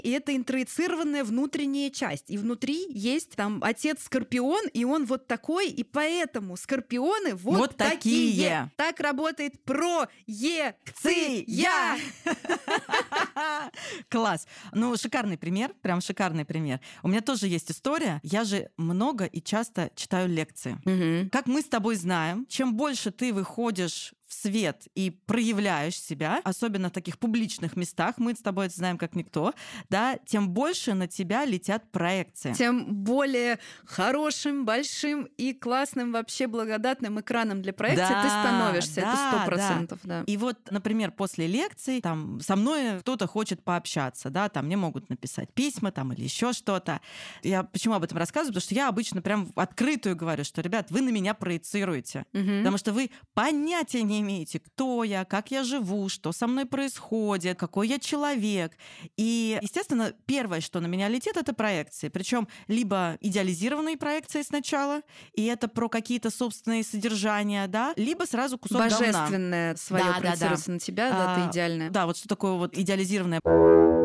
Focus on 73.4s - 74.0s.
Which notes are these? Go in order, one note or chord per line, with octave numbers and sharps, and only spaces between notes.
E2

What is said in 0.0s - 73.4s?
и это интроицированная внутренняя часть, и внутри есть там отец скорпион, и он вот такой, и поэтому скорпионы вот, вот такие. такие. Так работает проекция. Класс раз. Ну, шикарный пример, прям шикарный пример. У меня тоже есть история. Я же много и часто читаю лекции. Угу. Как мы с тобой знаем, чем больше ты выходишь в свет и проявляешь себя, особенно в таких публичных местах, мы с тобой это знаем как никто, да, тем больше на тебя летят проекции. Тем более хорошим, большим и классным вообще благодатным экраном для проекции да, ты становишься, да, это сто процентов, да. да. И вот, например, после лекции там со мной кто-то хочет пообщаться, да, там мне могут написать письма там или еще что-то. Я почему об этом рассказываю? Потому что я обычно прям открытую говорю, что, ребят, вы на меня проецируете, угу. потому что вы понятия не имеете, кто я, как я живу, что со мной происходит, какой я человек. И, естественно, первое, что на меня летит, это проекции. Причем либо идеализированные проекции сначала, и это про какие-то собственные содержания, да, либо сразу кусок Божественное свое да, проецируется да, да. на тебя, да, а, ты идеальное. Да, вот что такое вот идеализированное